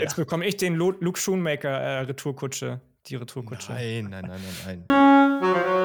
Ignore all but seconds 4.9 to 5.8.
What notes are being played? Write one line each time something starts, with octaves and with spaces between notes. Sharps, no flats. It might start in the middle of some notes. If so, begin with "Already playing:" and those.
Already playing: C#4
F#3
F3
F#3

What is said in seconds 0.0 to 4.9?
Jetzt bekomme ich den Luke Schoonmaker äh, Retourkutsche, die Retourkutsche. Nein, nein, nein, nein, nein.